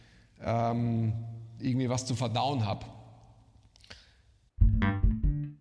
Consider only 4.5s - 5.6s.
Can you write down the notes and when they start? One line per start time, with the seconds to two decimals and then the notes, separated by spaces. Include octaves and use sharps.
4.61 A2
4.73 A2
4.82 G2
5.03 A2
5.24 D3